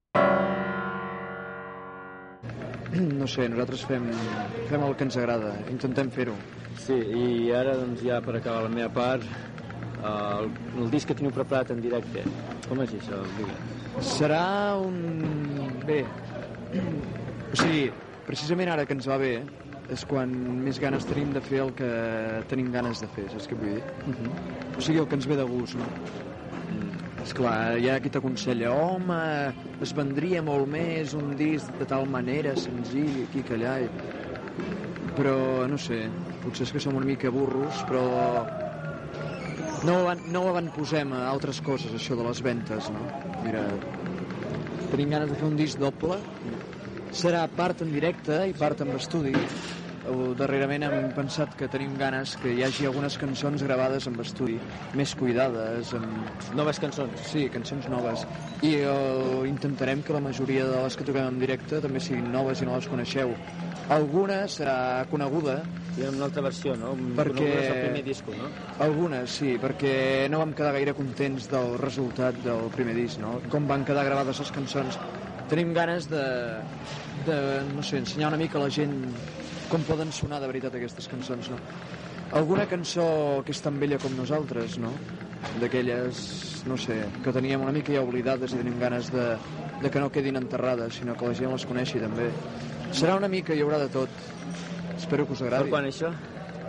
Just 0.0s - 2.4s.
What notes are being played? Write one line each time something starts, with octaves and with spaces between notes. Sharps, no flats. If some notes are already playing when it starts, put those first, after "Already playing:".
C#2 F#2 G3 C#5 E5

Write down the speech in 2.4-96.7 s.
No sé, nosaltres fem, fem el que ens agrada, intentem fer-ho. Sí, i ara, doncs, ja per acabar la meva part, el, el disc que teniu preparat en directe, com és això? Serà un... bé, o sigui, precisament ara que ens va bé és quan més ganes tenim de fer el que tenim ganes de fer, saps què vull dir? Uh mhm. -huh. O sigui, el que ens ve de gust, no? Mm. Esclar, hi ha qui t'aconsella, home, es vendria molt més un disc de tal manera, senzill, aquí que allà... I... Però, no sé, potser és que som una mica burros, però no no ho avantposem a altres coses, això de les ventes, no? Mira, tenim ganes de fer un disc doble, serà part en directe i part en estudi. Darrerament hem pensat que tenim ganes que hi hagi algunes cançons gravades amb estudi, més cuidades, amb... Noves cançons? Sí, cançons noves. I uh, intentarem que la majoria de les que toquem en directe també siguin noves i no les coneixeu. Alguna serà coneguda, hi ha una altra versió, no? Perquè... el primer disco, no? Algunes, sí, perquè no vam quedar gaire contents del resultat del primer disc, no? Com van quedar gravades les cançons. Tenim ganes de, de no sé, ensenyar una mica a la gent com poden sonar de veritat aquestes cançons, no? Alguna cançó que és tan vella com nosaltres, no? D'aquelles, no sé, que teníem una mica ja oblidades i tenim ganes de, de que no quedin enterrades, sinó que la gent les coneixi també. Serà una mica, hi haurà de tot Espero que us agradi. Per quan això?